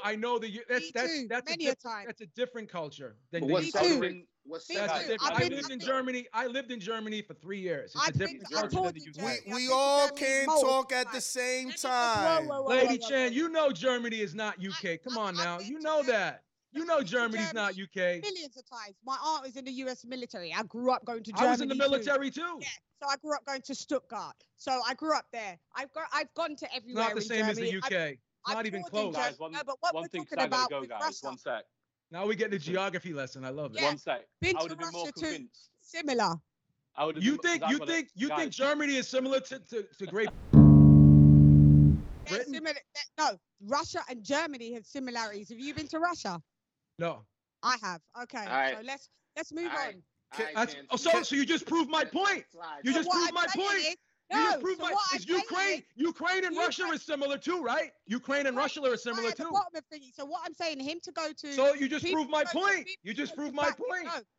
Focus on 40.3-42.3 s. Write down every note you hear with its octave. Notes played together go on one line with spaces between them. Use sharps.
D2 G2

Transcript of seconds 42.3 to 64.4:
Britain? Similar, no, Russia and Germany have similarities. Have you been to Russia? No. I have. Okay. All right. So let's let's move on. Right, oh, so so you just proved my point. You just proved my point. Is, no, you so by, is Ukraine, is, Ukraine and Russia is similar too, right? Ukraine and Russia are similar too. So what I'm saying, him to go to. So you just proved my point. You just proved my back, point. No,